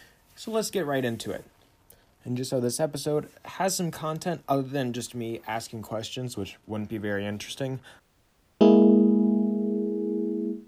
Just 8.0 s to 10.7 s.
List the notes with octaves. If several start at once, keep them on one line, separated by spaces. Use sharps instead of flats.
G#3 A#3 E4 G#4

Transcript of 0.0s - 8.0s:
So let's get right into it. And just so this episode has some content other than just me asking questions, which wouldn't be very interesting,